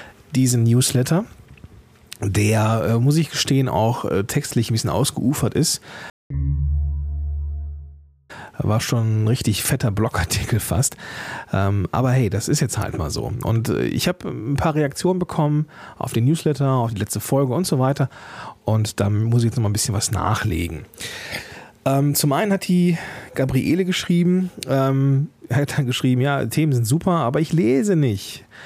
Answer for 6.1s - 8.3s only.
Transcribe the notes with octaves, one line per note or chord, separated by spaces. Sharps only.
D2 C#3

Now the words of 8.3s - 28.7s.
War schon ein richtig fetter Blogartikel fast. Ähm, aber hey, das ist jetzt halt mal so. Und äh, ich habe ein paar Reaktionen bekommen auf den Newsletter, auf die letzte Folge und so weiter. Und da muss ich jetzt noch mal ein bisschen was nachlegen. Ähm, zum einen hat die Gabriele geschrieben, ähm, hat dann geschrieben, ja, Themen sind super, aber ich lese nicht.